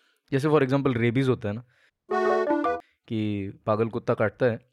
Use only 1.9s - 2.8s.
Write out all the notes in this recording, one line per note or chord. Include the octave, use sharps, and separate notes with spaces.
A3 F#4 G#4
G#4 D5
D4 E4 D5
E2 B4 F5 D6